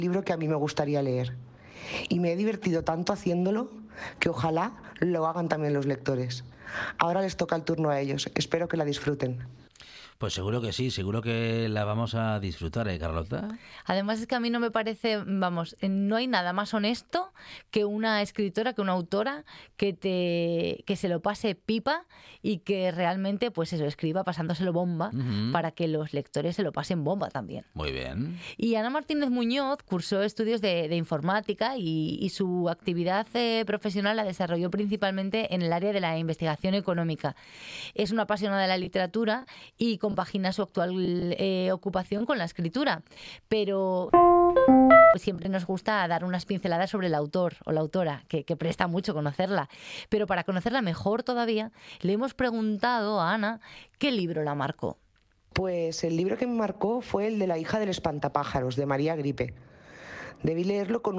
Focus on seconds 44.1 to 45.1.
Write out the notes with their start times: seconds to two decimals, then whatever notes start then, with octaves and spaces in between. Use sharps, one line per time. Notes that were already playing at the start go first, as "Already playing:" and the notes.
44.14 F4
44.56 C5
44.68 C4
44.90 E5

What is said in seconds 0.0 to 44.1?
libro que a mí me gustaría leer. Y me he divertido tanto haciéndolo que ojalá lo hagan también los lectores. Ahora les toca el turno a ellos. Espero que la disfruten. Pues seguro que sí, seguro que la vamos a disfrutar, ¿eh, Carlota? Además es que a mí no me parece, vamos, eh, no hay nada más honesto que una escritora, que una autora que te que se lo pase pipa y que realmente pues eso escriba pasándoselo bomba para que los lectores se lo pasen bomba también. Muy bien. Y Ana Martínez Muñoz cursó estudios de, de informática y, y su actividad eh, profesional la desarrolló principalmente en el área de la investigación económica. Es una apasionada de la literatura y compagina su actual eh, ocupación con la escritura, pero